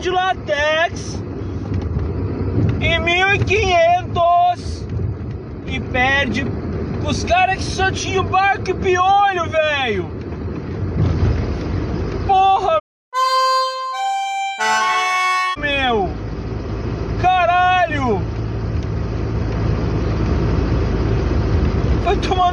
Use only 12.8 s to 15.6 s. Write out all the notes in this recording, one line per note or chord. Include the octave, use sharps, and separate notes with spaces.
C5
G5
A3 F#5 A5
F#4 A5 C#6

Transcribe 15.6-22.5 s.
meu. Caralho. Vai tomar